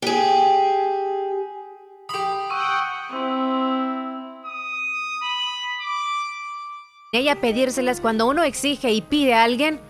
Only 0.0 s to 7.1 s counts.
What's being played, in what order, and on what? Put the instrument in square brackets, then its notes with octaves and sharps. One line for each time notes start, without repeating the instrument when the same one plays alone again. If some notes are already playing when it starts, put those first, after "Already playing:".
[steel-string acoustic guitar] G4 G#4
[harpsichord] G4 B5 [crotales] D#6
[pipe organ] F#5 G5 [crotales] C#6 E6 D#7
[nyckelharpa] C4 E4
[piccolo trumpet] D#6
B5
D6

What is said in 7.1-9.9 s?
ella pedírselas, cuando uno exige y pide a alguien,